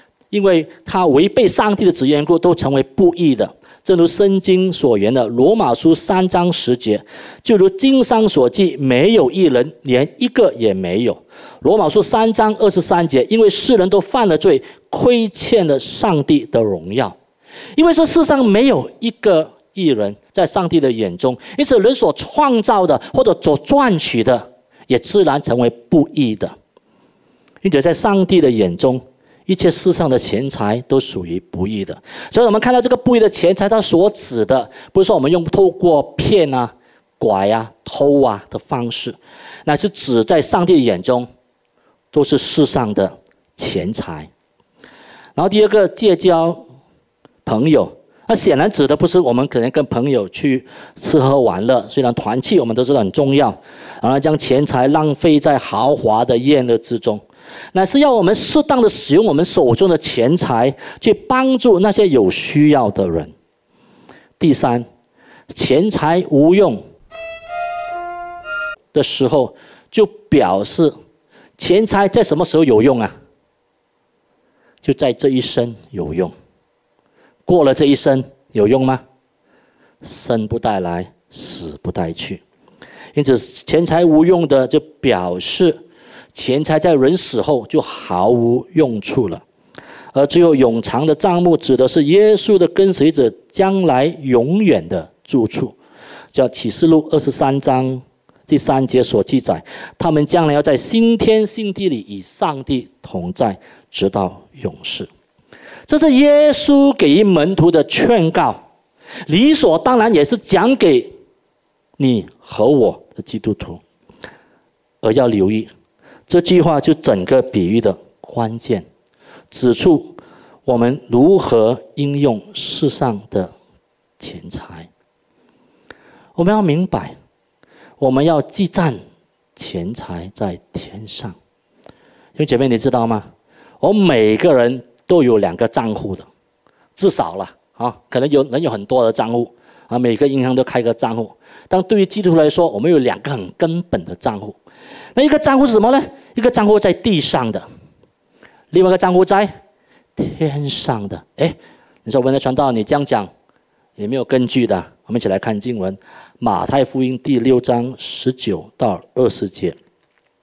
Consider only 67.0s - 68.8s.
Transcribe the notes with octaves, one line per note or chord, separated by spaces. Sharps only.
E5
D#5 F5
F4
D#5 F6